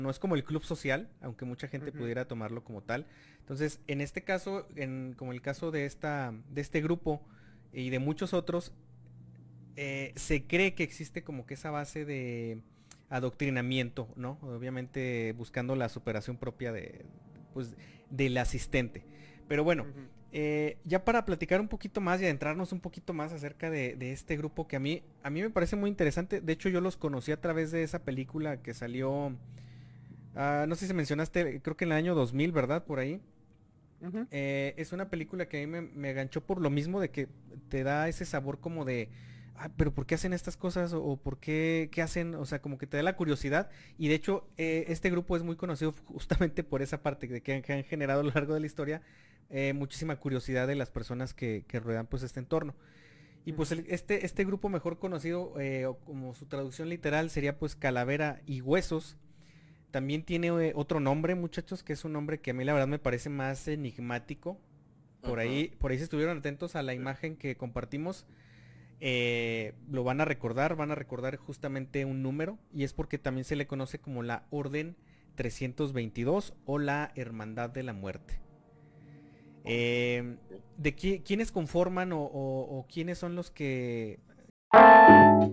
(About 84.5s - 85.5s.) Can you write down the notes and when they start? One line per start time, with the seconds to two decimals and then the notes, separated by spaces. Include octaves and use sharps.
84.74 A3 A#3 C4 E5 G#5 A5
85.08 G#2 D4 F#4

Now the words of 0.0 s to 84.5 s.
no es como el club social, aunque mucha gente pudiera tomarlo como tal. Entonces, en este caso, en, como el caso de, esta, de este grupo, y de muchos otros, eh, se cree que existe como que esa base de adoctrinamiento, ¿no? Obviamente buscando la superación propia de, pues, del asistente. Pero bueno, eh, ya para platicar un poquito más y adentrarnos un poquito más acerca de, este grupo que a mí, a mí me parece muy interesante. De hecho, yo los conocí a través de esa película que salió, ah, no sé si mencionaste, creo que en el año 2000, ¿verdad? Por ahí. Eh, es una película que a mí me, me, ganchó por lo mismo de que te da ese sabor como de, ah, pero ¿por qué hacen estas cosas? O, ¿por qué, qué hacen? O sea, como que te da la curiosidad. Y de hecho, eh, este grupo es muy conocido justamente por esa parte de que, han generado a lo largo de la historia eh, muchísima curiosidad de las personas que, que ruedan pues este entorno. Y pues este, este grupo mejor conocido, como su traducción literal, sería pues Calavera y Huesos también tiene eh, otro nombre, muchachos, que es un nombre que a mí la verdad me parece más enigmático. Por ahí, por ahí si estuvieron atentos a la imagen que compartimos, eh, lo van a recordar, van a recordar justamente un número y es porque también se le conoce como la Orden 322 o la Hermandad de la Muerte. Eh, ¿De quiénes conforman o, quiénes son los que